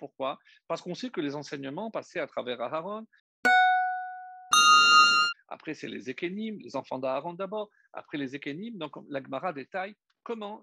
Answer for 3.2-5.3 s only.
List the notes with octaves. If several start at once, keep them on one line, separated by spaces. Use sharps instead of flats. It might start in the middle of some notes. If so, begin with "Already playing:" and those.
F#5
D#6 F6